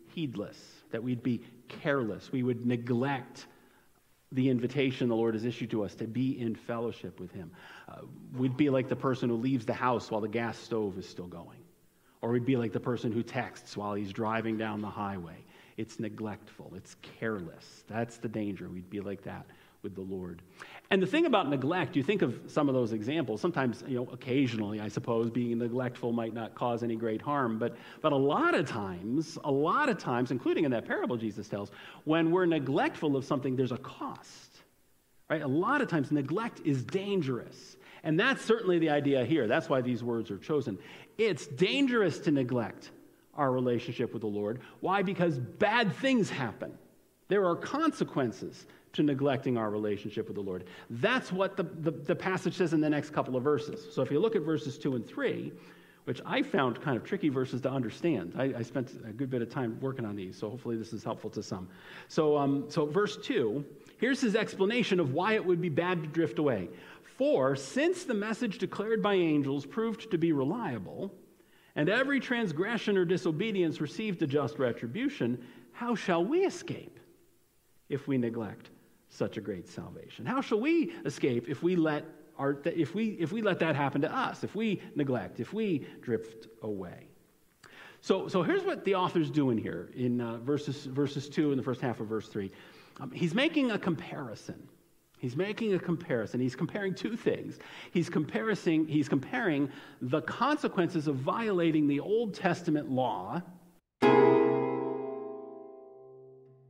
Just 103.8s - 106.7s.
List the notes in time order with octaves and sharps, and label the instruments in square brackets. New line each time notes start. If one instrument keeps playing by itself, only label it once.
[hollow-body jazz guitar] C3 A#3 E4 G#4